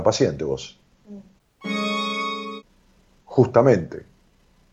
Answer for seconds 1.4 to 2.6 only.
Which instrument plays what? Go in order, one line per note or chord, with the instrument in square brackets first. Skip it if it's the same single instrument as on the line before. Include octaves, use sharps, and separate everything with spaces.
[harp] G#3 C#4 A4 [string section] C#6 D#6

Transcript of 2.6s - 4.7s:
Justamente.